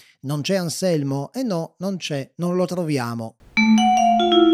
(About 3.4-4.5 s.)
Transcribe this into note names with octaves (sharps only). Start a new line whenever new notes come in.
A3
F#5
F5
F4
E4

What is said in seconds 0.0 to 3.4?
Non c'è Anselmo? Eh no, non c'è, non lo troviamo.